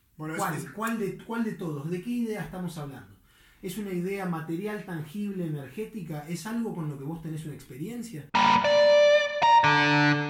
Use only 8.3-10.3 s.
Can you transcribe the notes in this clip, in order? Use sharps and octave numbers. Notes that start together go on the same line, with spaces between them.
G3 A#3
D5
A#5
D3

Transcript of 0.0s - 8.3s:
¿Cuál, de, ¿Cuál de todos? ¿De qué idea estamos hablando? ¿Es una idea material, tangible, energética? ¿Es algo con lo que vos tenés una experiencia?